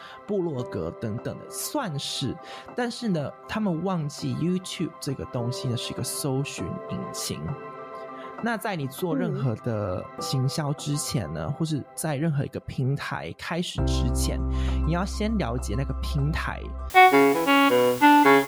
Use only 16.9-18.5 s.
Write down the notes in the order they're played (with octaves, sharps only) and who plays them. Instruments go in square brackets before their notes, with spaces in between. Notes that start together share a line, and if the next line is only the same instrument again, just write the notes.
[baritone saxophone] F#4
C#3
E3
C#4
B2
D4
C#3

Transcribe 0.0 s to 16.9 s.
部落格等等的，算是。但是呢，他们忘记 YouTube 这个东西呢是一个搜寻引擎。那在你做任何的行销之前呢，或是在任何一个平台开始之前，你要先了解那个平台